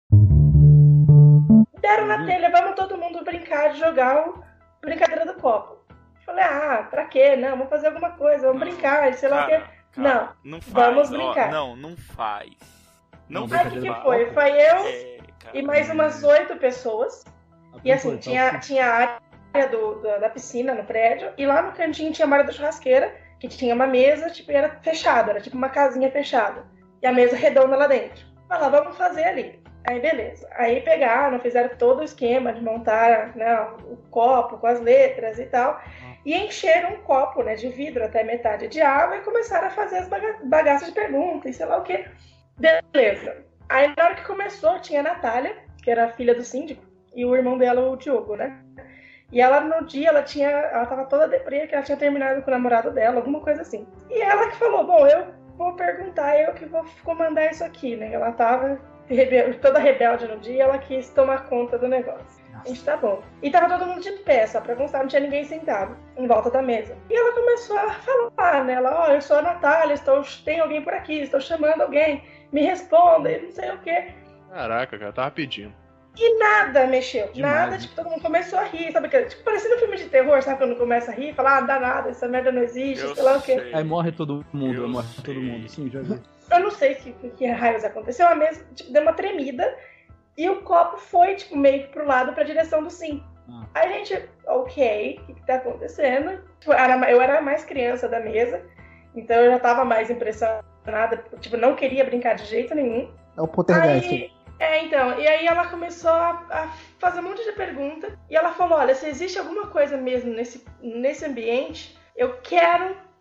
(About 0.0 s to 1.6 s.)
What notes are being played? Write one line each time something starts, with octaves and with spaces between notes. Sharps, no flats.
G#2
D2
D3
D3
A3